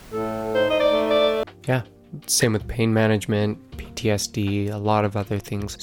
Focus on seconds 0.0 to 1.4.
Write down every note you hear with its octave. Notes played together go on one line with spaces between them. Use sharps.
A2 A4
D#4 C5
D#5
D5
A3
D5